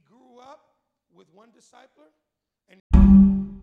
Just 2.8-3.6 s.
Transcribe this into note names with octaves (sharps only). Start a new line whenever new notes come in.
G3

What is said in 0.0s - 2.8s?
grew up with one discipler and